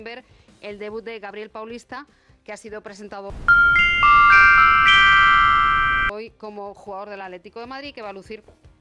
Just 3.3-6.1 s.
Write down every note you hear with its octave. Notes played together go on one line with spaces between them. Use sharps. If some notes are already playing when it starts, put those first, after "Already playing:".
F6
C7 F7
D6
G6 D7
E6
B6 D7 G7